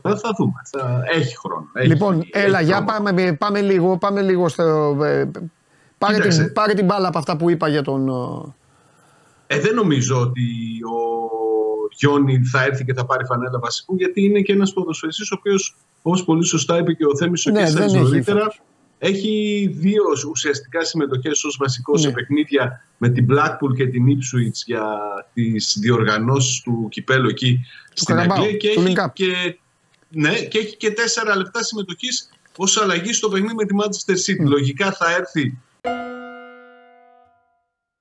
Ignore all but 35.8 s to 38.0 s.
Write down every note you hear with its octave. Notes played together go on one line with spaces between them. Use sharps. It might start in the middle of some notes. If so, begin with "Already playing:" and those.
B3 F5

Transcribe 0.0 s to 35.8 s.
Αλλά θα δούμε. Θα... Έχει χρόνο. Έχει, λοιπόν, έχει έλα, για χρόνο. πάμε, πάμε λίγο, πάμε λίγο στο. ε, πάρε, Κοίταξε. την, πάρε την μπάλα από αυτά που είπα για τον. ε, Ε, δεν νομίζω ότι ο Γιόνι θα έρθει και θα πάρει φανέλα βασικού, γιατί είναι και ένας ποδοσφαιριστής ο οποίος, όπως πολύ σωστά είπε και ο Θέμης ο Ναι, δεν Κέσσαρης έχει νωρίτερα, φέτος. έχει δύο ουσιαστικά συμμετοχές ως βασικό σε Ναι. παιχνίδια με την Blackpool και την Ipswich για τις διοργανώσεις του κυπέλου εκεί στην Καραμπάου, Αγγλία. Και του έχει, Link Up. και, ναι, και έχει και τέσσερα λεπτά συμμετοχής ως αλλαγή στο παιχνίδι με τη Manchester City. Λογικά θα έρθει